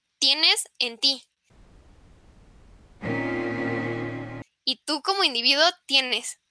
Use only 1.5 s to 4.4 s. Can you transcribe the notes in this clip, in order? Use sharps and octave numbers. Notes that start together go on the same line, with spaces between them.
A#2 D#3 C4 C#4